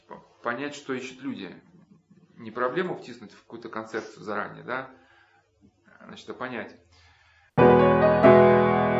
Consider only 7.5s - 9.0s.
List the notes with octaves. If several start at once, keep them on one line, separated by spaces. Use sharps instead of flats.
E2 B2 G#3 B3 B4
B4
C#5
D#5
B2 G#3 B3 E5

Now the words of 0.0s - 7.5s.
понять, что ищут люди. Не проблему втиснуть в какую-то концепцию заранее, да, значит, а понять.